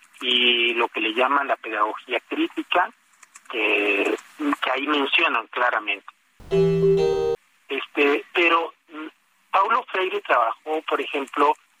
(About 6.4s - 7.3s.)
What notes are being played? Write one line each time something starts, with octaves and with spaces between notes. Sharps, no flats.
E3 G4
G4
D#3
A#4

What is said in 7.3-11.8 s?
Este, pero mm, Paulo Freire trabajó, por ejemplo,